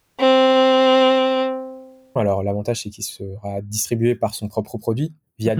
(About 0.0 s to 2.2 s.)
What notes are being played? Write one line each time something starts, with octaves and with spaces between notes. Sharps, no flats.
C4